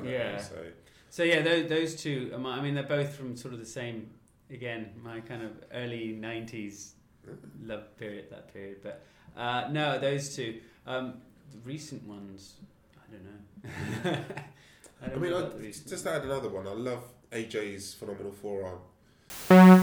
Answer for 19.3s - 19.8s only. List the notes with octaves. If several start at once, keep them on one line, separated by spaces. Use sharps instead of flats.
F#3